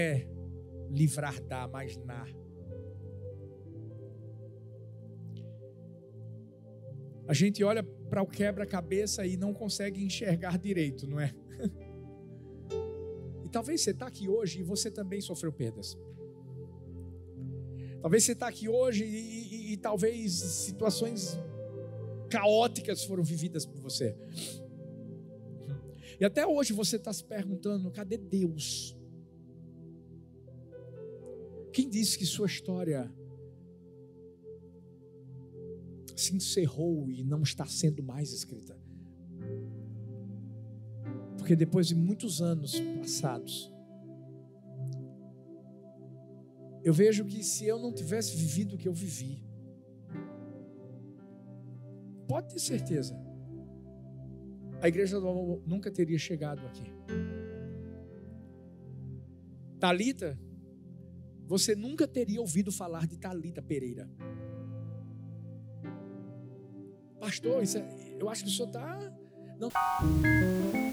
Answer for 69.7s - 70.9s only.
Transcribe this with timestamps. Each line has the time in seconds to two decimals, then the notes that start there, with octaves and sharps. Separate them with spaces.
69.75 F#5 G5 A#5 C#6 D#6 F#6
69.99 G1 D#2 C#3 E3 D#4
70.22 D2 A#2 D#4 G#6 C7
70.41 F#3
70.60 G3 E4
70.73 A3 C4 C#7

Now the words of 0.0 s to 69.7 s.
é livrar da, mas na. A gente olha para o quebra-cabeça e não consegue enxergar direito, não é? e talvez você está aqui hoje e você também sofreu perdas. Talvez você está aqui hoje e, e, e, talvez situações caóticas foram vividas por você. E até hoje você está se perguntando: cadê Deus? Quem disse que sua história se encerrou e não está sendo mais escrita. Porque depois de muitos anos passados, eu vejo que se eu não tivesse vivido o que eu vivi, pode ter certeza, a igreja do amor nunca teria chegado aqui. Talita, você nunca teria ouvido falar de Talita Pereira. Pastor, é, eu acho que o senhor está. Não,